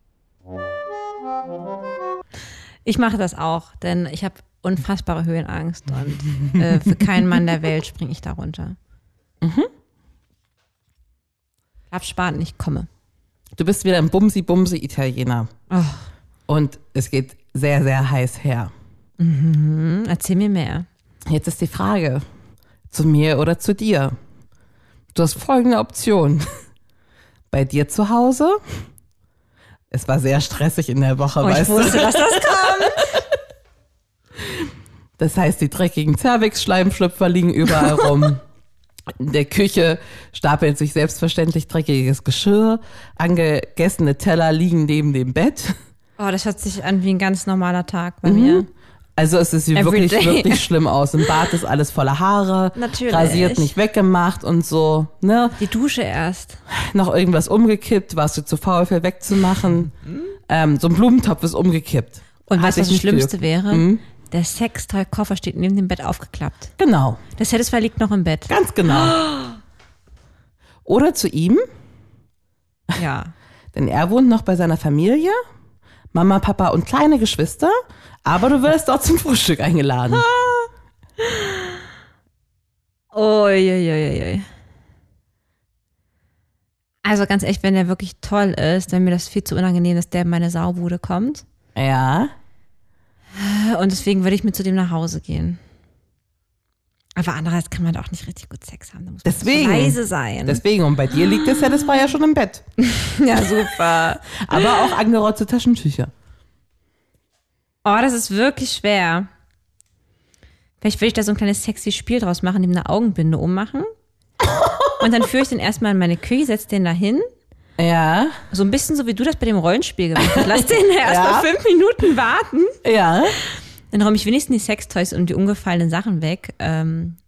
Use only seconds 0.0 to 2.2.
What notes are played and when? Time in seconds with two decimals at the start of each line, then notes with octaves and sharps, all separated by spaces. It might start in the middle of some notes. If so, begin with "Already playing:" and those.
0.42 F#2
0.56 D5
0.88 G#4
1.20 C4
1.44 F3
1.61 G3
1.82 C5
1.97 F#4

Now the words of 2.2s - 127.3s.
Ich mache das auch, denn ich habe unfassbare Höhenangst und äh, für keinen Mann der Welt springe ich da runter. Mhm. Abspaten, ich komme. Du bist wieder ein Bumsi-Bumsi-Italiener. Oh, Und es geht sehr, sehr heiß her. Hm, erzähl mir mehr. Jetzt ist die Frage, zu mir oder zu dir? Du hast folgende Option. Bei dir zu Hause? Es war sehr stressig in der Woche, Oh, ich weißt wusste, du? dass das kommt. Das heißt, die dreckigen Cervix-Schleimschlüpfer liegen überall rum. In der Küche stapelt sich selbstverständlich dreckiges Geschirr. Angegessene Teller liegen neben dem Bett. Oh, das hört sich an wie ein ganz normaler Tag bei mir. Also es sieht Every wirklich, day. wirklich schlimm aus. Im Bad ist alles voller Haare. Natürlich. Rasiert nicht weggemacht und so. Ne? Die Dusche erst. Noch irgendwas umgekippt, warst du zu faul für wegzumachen. Ähm, so ein Blumentopf ist umgekippt. Und Hat was das Schlimmste gejuckt. wäre, der Sextoy-Koffer steht neben dem Bett aufgeklappt. Genau. Der Satisfy liegt noch im Bett. Ganz genau. Oder zu ihm, Ja. denn er wohnt noch bei seiner Familie. Mama, Papa und kleine Geschwister. Aber du wirst dort zum Frühstück eingeladen. Uiuiui. Also ganz echt, wenn der wirklich toll ist, dann mir das viel zu unangenehm, dass der in meine Saubude kommt. Ja. Und deswegen würde ich mit zu dem nach Hause gehen. Aber andererseits kann man da auch nicht richtig gut Sex haben. Da muss man Deswegen. so leise sein. Deswegen, und bei dir liegt der Satisfier ja schon im Bett. ja, super. Aber auch angerotzte Taschentücher. Oh, das ist wirklich schwer. Vielleicht will ich da so ein kleines sexy Spiel draus machen, ihm eine Augenbinde ummachen. Und dann führe ich den erstmal in meine Küche, setze den da hin. Ja. So ein bisschen so, wie du das bei dem Rollenspiel gemacht hast. Lass den erstmal Ja. fünf Minuten warten. Ja. Dann räume ich wenigstens die Sextoys und die umgefallenen Sachen weg ähm,